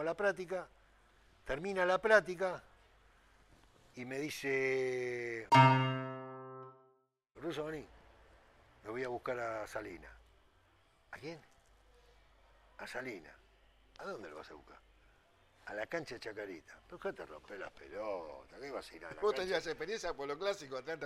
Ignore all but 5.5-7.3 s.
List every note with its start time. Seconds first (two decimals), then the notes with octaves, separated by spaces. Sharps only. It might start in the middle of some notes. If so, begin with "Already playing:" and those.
5.52 C3 A#5